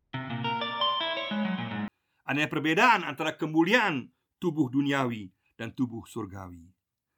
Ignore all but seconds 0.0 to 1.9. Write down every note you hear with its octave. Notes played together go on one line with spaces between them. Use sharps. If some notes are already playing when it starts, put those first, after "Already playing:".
C3
A#2
A#4
D5
C6
E4
C#5
G#3
F#3
A#2
G#2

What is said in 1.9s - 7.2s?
Ada perbedaan antara kemuliaan tubuh duniawi dan tubuh surgawi.